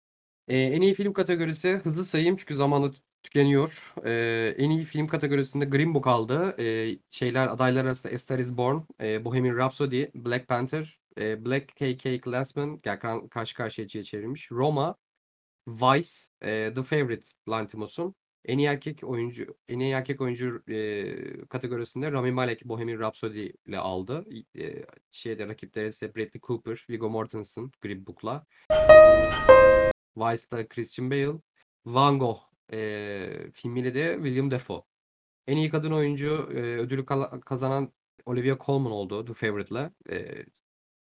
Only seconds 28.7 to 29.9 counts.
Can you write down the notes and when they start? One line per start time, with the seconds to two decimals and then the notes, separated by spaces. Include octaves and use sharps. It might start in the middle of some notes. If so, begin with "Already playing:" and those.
Already playing: D#5
28.89 D#5
29.49 C5